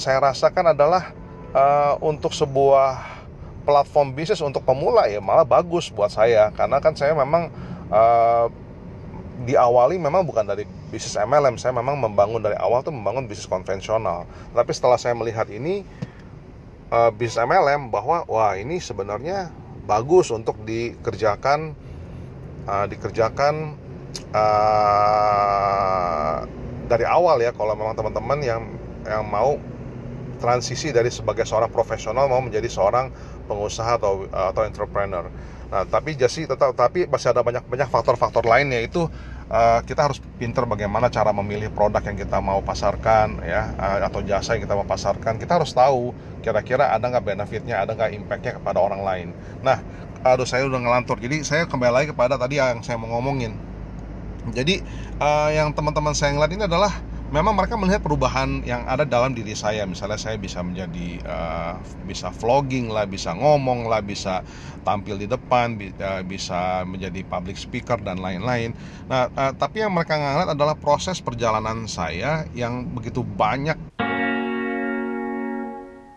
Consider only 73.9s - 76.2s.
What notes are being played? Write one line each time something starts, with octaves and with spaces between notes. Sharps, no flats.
A#3 C#4 F#4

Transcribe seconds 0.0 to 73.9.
saya rasakan adalah uh, untuk sebuah platform bisnis untuk pemula ya malah bagus buat saya. Karena kan saya memang uh, diawali memang bukan dari bisnis MLM saya memang membangun dari awal tuh membangun bisnis konvensional. Tapi setelah saya melihat ini uh, bisnis MLM bahwa wah ini sebenarnya bagus untuk dikerjakan uh, dikerjakan uh, dari awal ya kalau memang teman-teman yang yang mau transisi dari sebagai seorang profesional mau menjadi seorang pengusaha atau atau entrepreneur. Nah, tapi Jesse tetap tapi masih ada banyak banyak faktor-faktor lainnya itu uh, kita harus pinter bagaimana cara memilih produk yang kita mau pasarkan ya uh, atau jasa yang kita mau pasarkan. Kita harus tahu kira-kira ada nggak benefitnya, ada nggak impactnya kepada orang lain. Nah, aduh saya udah ngelantur. Jadi saya kembali lagi kepada tadi yang saya mau ngomongin. Jadi uh, yang teman-teman saya ngeliat ini adalah memang mereka melihat perubahan yang ada dalam diri saya. Misalnya saya bisa menjadi uh, bisa vlogging lah bisa ngomong lah bisa tampil di depan uh, bisa menjadi public speaker dan lain-lain. Nah uh, tapi yang mereka ngeliat adalah proses perjalanan saya yang begitu banyak